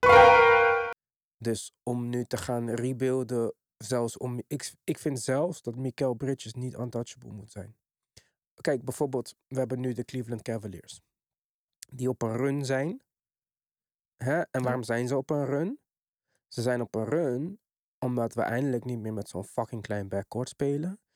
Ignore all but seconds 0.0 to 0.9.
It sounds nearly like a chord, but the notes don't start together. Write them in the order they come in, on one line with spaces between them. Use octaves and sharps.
B4 C#6 F5 A#4 G5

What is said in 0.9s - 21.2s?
Dus om nu te gaan rebuilden, zelfs om. Ik, ik vind zelfs dat Mikael Bridges niet untouchable moet zijn. Kijk, bijvoorbeeld, we hebben nu de Cleveland Cavaliers. Die op een run zijn. Hè? En waarom zijn ze op een run? Ze zijn op een run omdat we eindelijk niet meer met zo'n fucking klein backcourt spelen.